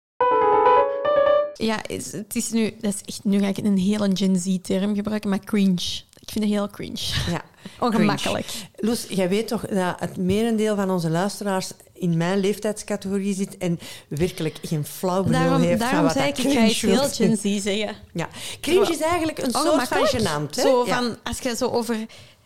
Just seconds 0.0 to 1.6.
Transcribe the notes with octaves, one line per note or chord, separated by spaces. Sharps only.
B4
A4
G#4
A4
B4
C#5
D5
C#5
D5